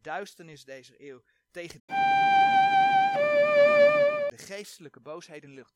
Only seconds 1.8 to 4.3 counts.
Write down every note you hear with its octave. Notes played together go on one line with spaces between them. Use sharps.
G5
D5